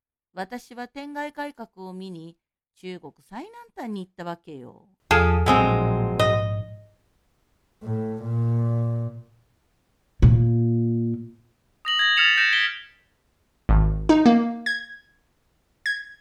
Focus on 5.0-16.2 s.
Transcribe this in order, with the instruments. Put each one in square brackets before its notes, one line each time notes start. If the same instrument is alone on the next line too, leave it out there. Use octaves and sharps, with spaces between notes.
[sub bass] E2 [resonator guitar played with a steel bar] F3 [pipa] G#4 A4
[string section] A#1 [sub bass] A2 [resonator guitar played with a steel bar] F#3 G#3 C4
[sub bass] G#2 [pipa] D#5
[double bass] A2
A#2
[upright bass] A#2
[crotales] D#6 A#6 F#7
G#6 A#6
F6 A6 B6 C#7 E7 F7
G6 A#6 C#7 D7 E7
B6 D7 G7
[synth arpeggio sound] G#1
D#4
A#3
G#6
G#6